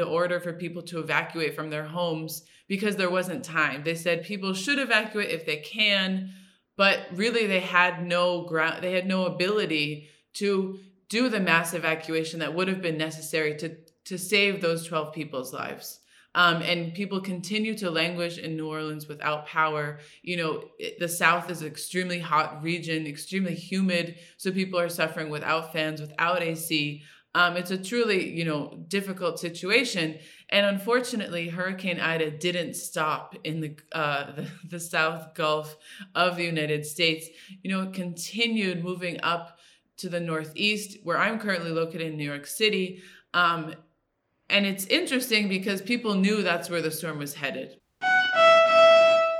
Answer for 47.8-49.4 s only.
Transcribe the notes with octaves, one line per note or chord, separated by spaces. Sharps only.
F#5
E5
E5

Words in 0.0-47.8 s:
order for people to evacuate from their homes because there wasn't time. They said people should evacuate if they can, but really they had no ground, they had no ability to do the mass evacuation that would have been necessary to, to save those 12 people's lives. Um, and people continue to languish in New Orleans without power. You know, it, the South is an extremely hot region, extremely humid. So people are suffering without fans, without AC. Um, it's a truly, you know, difficult situation. And unfortunately, Hurricane Ida didn't stop in the, uh, the, the South Gulf of the United States. You know, it continued moving up to the Northeast, where I'm currently located in New York City. Um, and it's interesting because people knew that's where the storm was headed.